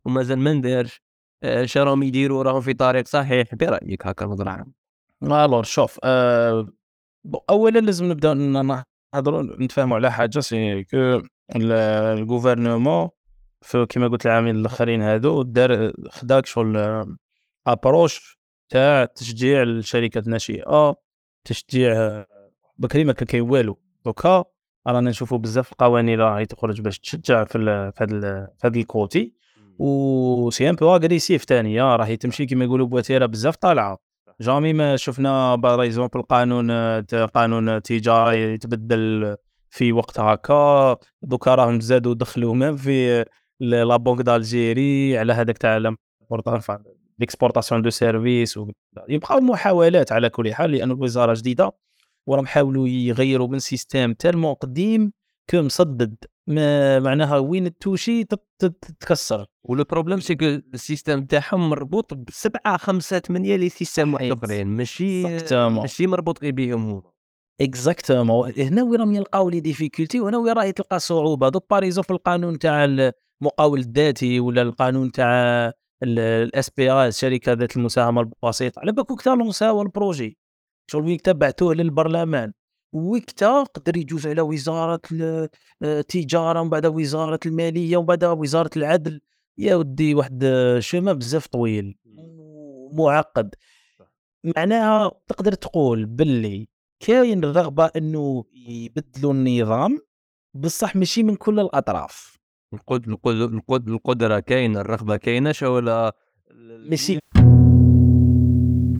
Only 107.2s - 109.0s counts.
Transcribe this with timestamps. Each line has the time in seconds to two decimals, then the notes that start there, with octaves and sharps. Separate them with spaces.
107.35 F2 B2